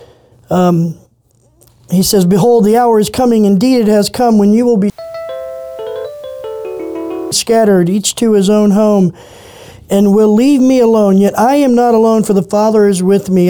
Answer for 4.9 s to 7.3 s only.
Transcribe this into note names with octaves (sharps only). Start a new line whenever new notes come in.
E5
E5
C5
A4
B4
C5
D5
C5
A4
F#4
E4
E4
F#4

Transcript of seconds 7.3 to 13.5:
scattered, each to his own home, and will leave me alone. Yet I am not alone, for the Father is with me.